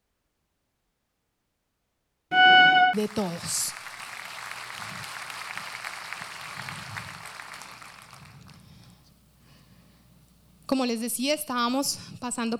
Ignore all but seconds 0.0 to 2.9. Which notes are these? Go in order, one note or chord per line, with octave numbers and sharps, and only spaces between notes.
F#5